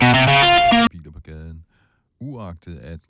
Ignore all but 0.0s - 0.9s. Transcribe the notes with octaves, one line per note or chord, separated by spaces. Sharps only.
B2
C3
C#3
F4
F5
A#3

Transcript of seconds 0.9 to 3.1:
biler på gaden. Uagtet at